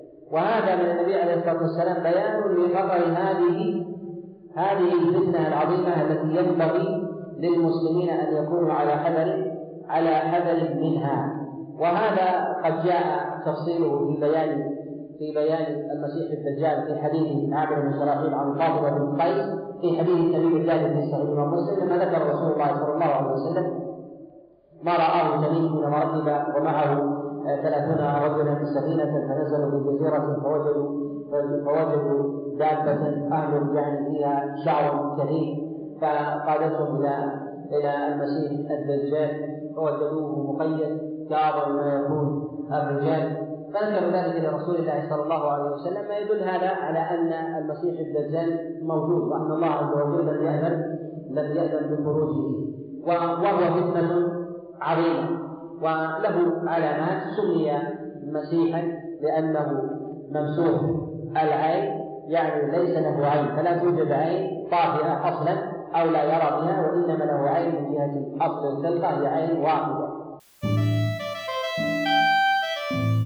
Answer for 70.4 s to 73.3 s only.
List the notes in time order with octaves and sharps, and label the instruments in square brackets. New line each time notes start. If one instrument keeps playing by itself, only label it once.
[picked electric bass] A2 E3 G3 D4 [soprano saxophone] D5
[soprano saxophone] E5
D5
E5
C5
E5
[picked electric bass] E3 A3 D4
[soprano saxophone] G5
E5
D5
[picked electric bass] A2 E3 C4